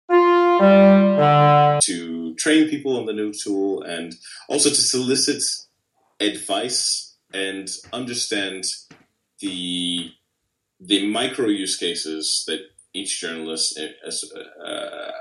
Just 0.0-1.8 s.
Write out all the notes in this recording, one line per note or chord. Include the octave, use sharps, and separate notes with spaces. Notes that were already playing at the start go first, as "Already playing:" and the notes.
F4
G3
D3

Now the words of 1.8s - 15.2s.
to train people on the new tool and also to solicit advice and understand the the micro use cases that each journalist uh,